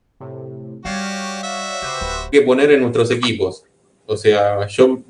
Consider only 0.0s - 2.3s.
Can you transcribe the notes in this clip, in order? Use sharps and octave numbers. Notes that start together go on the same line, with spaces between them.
A2 C3
G3 F#4 G4 C#5 D5 F5
F#4 E5
C#3 G4 B4 C5
D1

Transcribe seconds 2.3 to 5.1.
que poner en nuestros equipos. O sea, yo